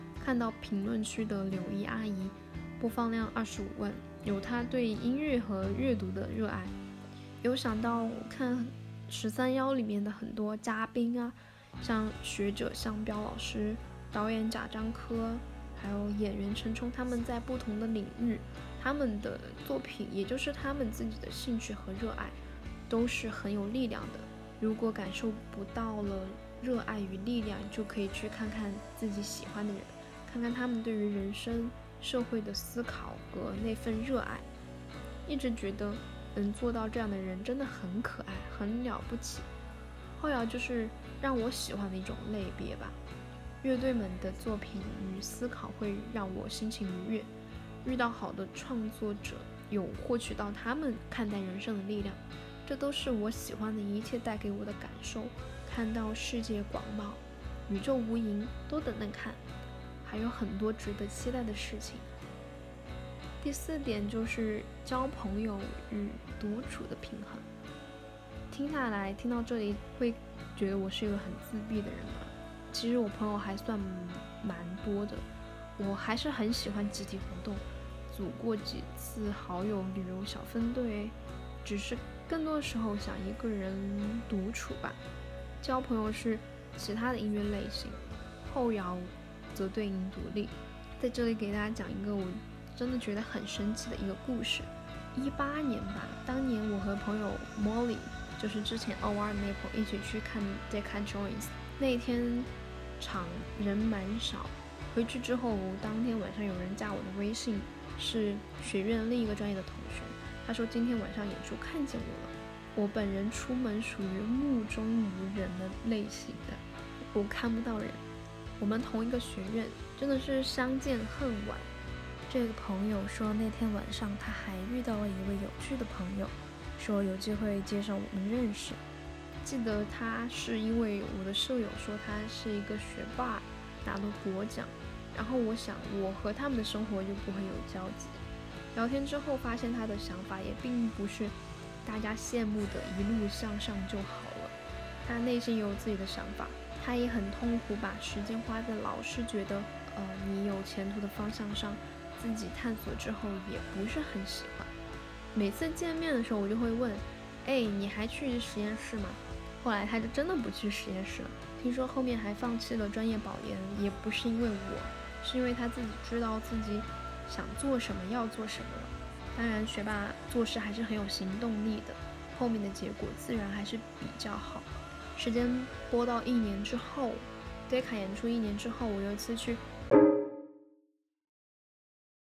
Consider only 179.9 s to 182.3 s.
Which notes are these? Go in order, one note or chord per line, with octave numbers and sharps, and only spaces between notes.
D4 D#4 G#4 C5 C#5